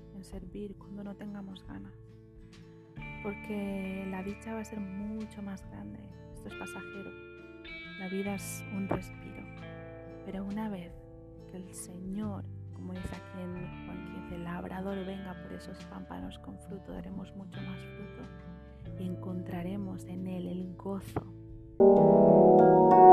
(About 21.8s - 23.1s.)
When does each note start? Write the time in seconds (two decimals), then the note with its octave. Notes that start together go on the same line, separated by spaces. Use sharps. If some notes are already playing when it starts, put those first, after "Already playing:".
Already playing: G3 G#3 A#3
21.96 E3
22.28 F#3
22.59 A#3
22.91 F#4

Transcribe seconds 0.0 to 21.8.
en servir cuando no tengamos ganas porque la dicha va a ser mucho más grande. Esto es pasajero. La vida es un respiro. Pero una vez que el Señor, como dice aquí en Juan 15, el labrador venga por esos pámpanos con fruto, daremos mucho más fruto y encontraremos en Él el gozo.